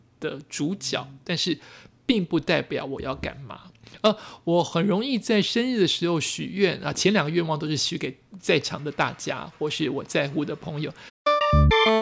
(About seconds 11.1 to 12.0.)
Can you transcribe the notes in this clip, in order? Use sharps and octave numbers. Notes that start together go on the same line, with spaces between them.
D5
D5 A#5
D2
A4 C6 D6
A3